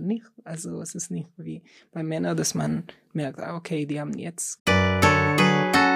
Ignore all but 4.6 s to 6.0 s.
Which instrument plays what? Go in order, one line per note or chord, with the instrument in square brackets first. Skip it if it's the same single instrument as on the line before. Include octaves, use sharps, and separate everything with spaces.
[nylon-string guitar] F#2 [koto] B4 D5
[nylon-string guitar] D3 [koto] A4 C#5
[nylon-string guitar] F#3 [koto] G#4 B4
[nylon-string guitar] C#4 [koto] F#4 A4